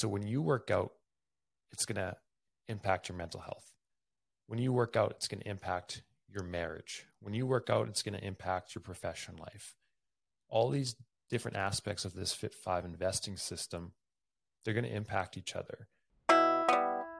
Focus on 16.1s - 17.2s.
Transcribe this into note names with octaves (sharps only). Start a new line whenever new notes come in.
B2 E4
G3 B3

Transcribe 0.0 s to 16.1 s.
So when you work out, it's going to impact your mental health when you work out, it's going to impact your marriage. When you work out, it's going to impact your professional life. All these different aspects of this Fit 5 investing system, they're going to impact each other.